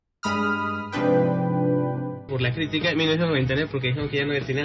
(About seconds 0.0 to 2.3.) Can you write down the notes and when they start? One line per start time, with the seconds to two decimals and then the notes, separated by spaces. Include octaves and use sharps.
0.23 G2 G#3 B5 D#6 F6
0.92 G#2 C3 F3 D4 B4 G5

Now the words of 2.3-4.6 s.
por la crítica en 1999 porque dijeron que ya no tenía